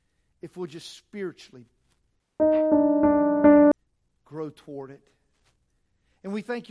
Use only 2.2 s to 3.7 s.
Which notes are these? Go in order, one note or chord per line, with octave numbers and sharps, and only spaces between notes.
D#4
D4
D4
D4